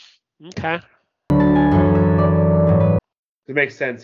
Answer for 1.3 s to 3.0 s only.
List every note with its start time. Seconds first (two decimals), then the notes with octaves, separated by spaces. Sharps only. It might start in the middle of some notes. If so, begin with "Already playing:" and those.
Already playing: D2 D3 F#3 B5
1.40 A5
1.55 G#5
1.71 F#2 E3 A4
1.95 E5
2.18 D5
2.66 G#2 F#3 B4
2.80 B4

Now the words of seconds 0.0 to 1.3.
Okay,